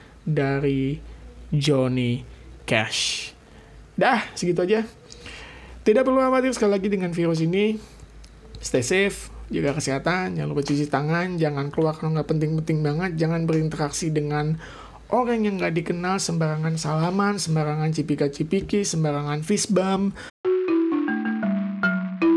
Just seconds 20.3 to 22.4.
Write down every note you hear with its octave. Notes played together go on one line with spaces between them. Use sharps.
F#4
E4
D4
A3
A3
G3
F#3
E4